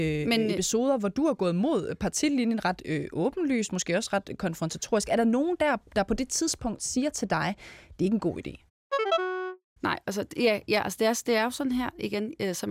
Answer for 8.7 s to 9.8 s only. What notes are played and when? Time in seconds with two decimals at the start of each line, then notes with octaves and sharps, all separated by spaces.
8.92 C#5
8.99 A4
9.05 G4
9.12 E5
9.18 F#4